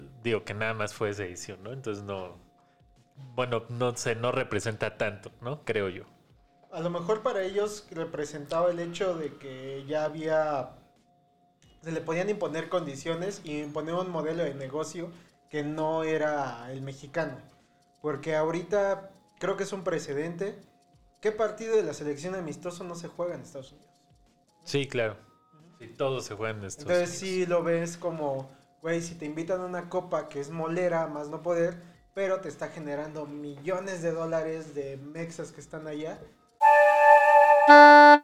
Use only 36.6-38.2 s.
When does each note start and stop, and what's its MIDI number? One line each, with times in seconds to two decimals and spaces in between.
36.61 37.90 74
36.61 37.90 80
36.61 37.90 81
37.69 38.14 62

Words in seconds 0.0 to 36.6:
digo que nada más fue esa edición, ¿no? Entonces no, bueno, no sé, no representa tanto, ¿no? Creo yo. A lo mejor para ellos representaba el hecho de que ya había. Se le podían imponer condiciones y imponer un modelo de negocio que no era el mexicano. Porque ahorita creo que es un precedente. ¿Qué partido de la selección amistoso no se juega en Estados Unidos? Sí, claro. Sí, todos se juegan en estos. Entonces sí lo ves como, güey, si te invitan a una copa que es molera, más no poder, pero te está generando millones de dólares de mexas que están allá,